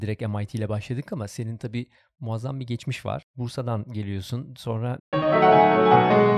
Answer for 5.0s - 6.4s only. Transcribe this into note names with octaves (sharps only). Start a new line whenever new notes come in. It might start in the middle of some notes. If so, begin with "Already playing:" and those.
D#3 C#5
D#5
F#3 A3 E5
F#5
D#3 G#5
F#3 A3
G#5
B2 F#5
G#3